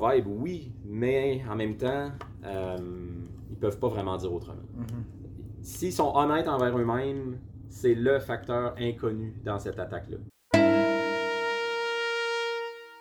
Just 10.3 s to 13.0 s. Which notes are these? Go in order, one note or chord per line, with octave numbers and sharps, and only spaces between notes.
E4 A#4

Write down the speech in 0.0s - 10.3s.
vibe? Oui, mais en même temps, euh, ils peuvent pas vraiment dire autrement. S'ils sont honnêtes envers eux-mêmes, c'est le facteur inconnu dans cette attaque-là.